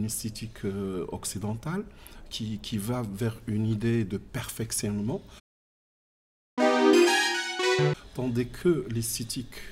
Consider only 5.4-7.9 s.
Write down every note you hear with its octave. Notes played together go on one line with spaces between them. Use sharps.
B3 D#4 G4
B3 F4 G6 D#7
G5 G#5 A#5 G#6
F#5
F#4 B4
D3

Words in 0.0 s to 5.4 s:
esthétique euh, occidentale qui, qui, va vers une idée de perfectionnement,